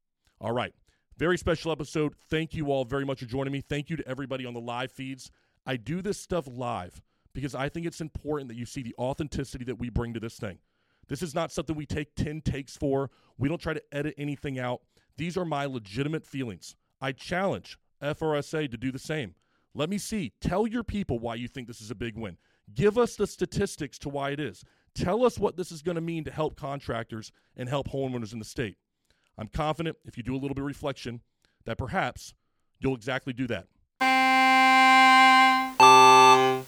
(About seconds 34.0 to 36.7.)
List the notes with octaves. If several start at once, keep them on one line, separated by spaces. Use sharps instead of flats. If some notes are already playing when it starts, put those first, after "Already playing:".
C4
C3 A5 D6